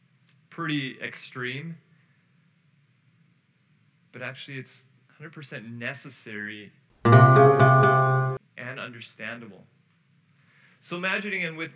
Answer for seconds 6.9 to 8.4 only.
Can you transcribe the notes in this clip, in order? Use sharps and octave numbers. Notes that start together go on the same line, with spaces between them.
A#2
C3
C#3
C3
C3